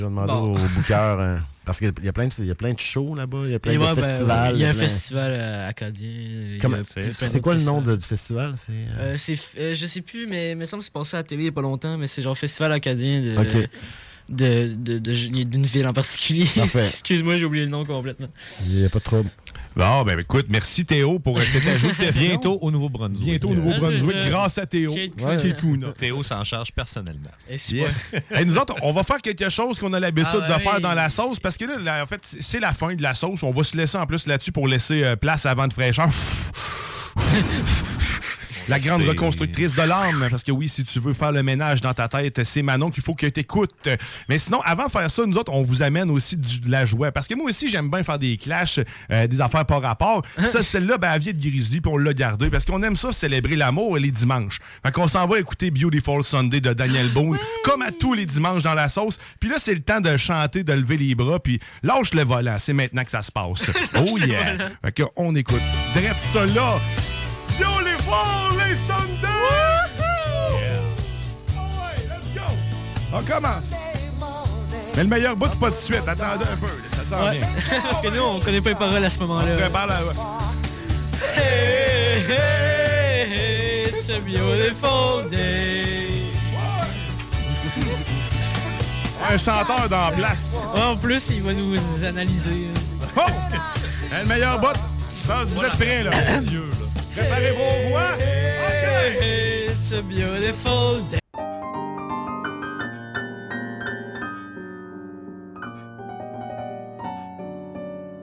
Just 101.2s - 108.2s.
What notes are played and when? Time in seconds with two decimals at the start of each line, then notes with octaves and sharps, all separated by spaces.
101.34 A5
101.38 G2 D#5 G5
101.62 C6
101.73 D3 G3 G5 A#5
101.98 D6
102.09 G2 A5 C6
102.27 C6 D#6
102.44 D3 G3 D6 F#6
102.62 D#6 G6
102.79 A#2 F#6 A6
103.15 G3 F#6 A6
103.50 A#2 G6 A#6
103.81 G6
103.86 G3 F#6 A6
104.15 A6
104.21 G2 D#6 G6
104.56 F#3
104.92 G2
105.28 F#3
105.56 D#6
105.62 A#2 D6 F#6
105.98 G3 G5
106.09 F#5
106.20 D#5 G5
106.34 A#2 G5
106.41 F#5
106.50 D#5
106.58 D5 F#5
106.69 G3
106.99 A#5
107.04 F#2 F#5 A5
107.39 D3 F#3 D5
107.75 F#2 D5